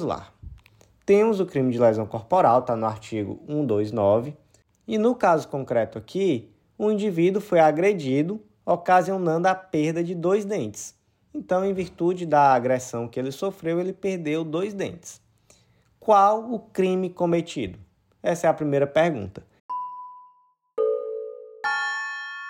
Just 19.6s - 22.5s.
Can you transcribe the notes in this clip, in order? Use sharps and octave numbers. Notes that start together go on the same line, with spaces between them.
B5
A4 B4 C#5
G#5 A5 C#6 F6 A6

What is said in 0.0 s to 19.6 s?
lá. Temos o crime de lesão corporal, está no artigo 129, e no caso concreto aqui, o indivíduo foi agredido, ocasionando a perda de dois dentes. Então, em virtude da agressão que ele sofreu, ele perdeu dois dentes. Qual o crime cometido? Essa é a primeira pergunta